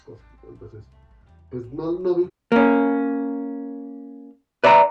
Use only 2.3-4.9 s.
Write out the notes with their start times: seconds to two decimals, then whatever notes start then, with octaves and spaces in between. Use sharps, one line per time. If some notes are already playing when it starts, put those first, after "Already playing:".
2.52 A#3 C#4
4.64 B4 D5 E5 G#5 A#5